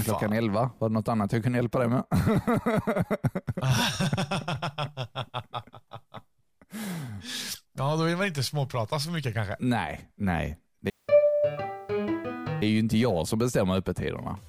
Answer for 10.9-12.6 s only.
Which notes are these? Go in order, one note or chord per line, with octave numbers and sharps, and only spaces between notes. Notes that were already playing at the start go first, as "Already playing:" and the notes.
D5
D3
G4
G#3
E4
B3
D#3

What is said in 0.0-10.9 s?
klockan 11. Var det något annat jag kunde hjälpa dig med? Ja, då vill man inte småprata så mycket kanske. Nej, nej. Det